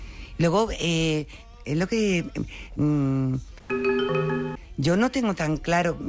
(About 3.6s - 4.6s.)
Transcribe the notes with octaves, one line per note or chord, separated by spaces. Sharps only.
B3 G4
B3 G4
G#4
D#3
G4
B3